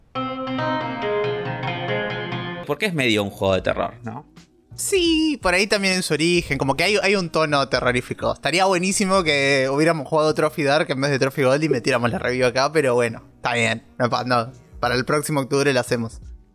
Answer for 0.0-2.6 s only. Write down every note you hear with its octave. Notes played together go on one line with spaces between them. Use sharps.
C4
C4
D#4
A#3
G#3
F3
D#3
D#3
F3
G#3
F3
F3